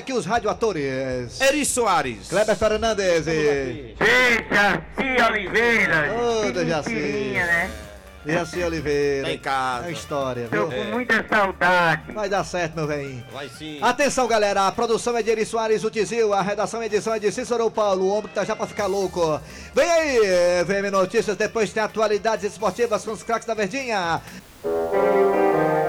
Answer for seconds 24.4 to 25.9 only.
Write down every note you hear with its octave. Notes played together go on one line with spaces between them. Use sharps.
E2
C#3 F3 G3
G3 B3 D4 D#4 G4
D#3 F3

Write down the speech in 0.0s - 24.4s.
aqui os radioatores. Eri Soares. Kleber Fernandes. e- Dejaci Oliveira. Ô, Dejaci. Pequenininha, né? Dejaci Oliveira. Tá em casa. É uma história, Tô viu? com muita saudade. Vai dar certo, meu velhinho. Vai sim. Atenção, galera. A produção é de Eri Soares, o Tizil. A redação e edição é de Cícero Paulo. O homem que tá já pra ficar louco. Vem aí, VM Notícias. Depois tem atualidades esportivas com os craques da Verdinha.